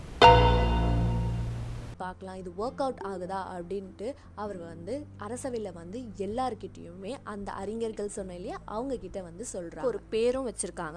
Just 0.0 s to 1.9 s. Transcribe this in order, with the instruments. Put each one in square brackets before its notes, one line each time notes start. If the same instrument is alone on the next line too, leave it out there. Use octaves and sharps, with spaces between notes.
[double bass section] A#1 [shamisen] B4 F5 A#5